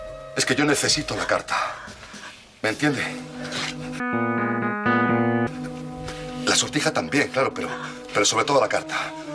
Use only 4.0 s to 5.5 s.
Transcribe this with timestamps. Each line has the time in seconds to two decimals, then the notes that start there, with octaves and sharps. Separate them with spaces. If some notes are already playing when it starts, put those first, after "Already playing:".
Already playing: B3
4.13 A#2
4.38 G#3
4.62 G#3
4.86 A#2 B3
5.10 A#2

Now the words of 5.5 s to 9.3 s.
La sortija también, claro, pero. Pero sobre todo la carta.